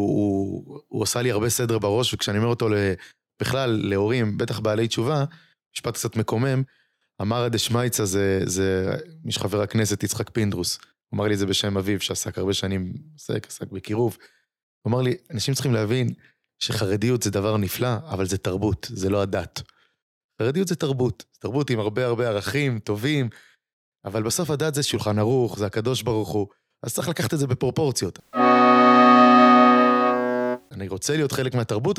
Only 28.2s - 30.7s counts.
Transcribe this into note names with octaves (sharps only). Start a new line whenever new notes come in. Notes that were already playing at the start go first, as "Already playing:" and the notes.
B2 B3 C#4 F#4 D#5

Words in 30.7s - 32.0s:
אני רוצה להיות חלק מהתרבות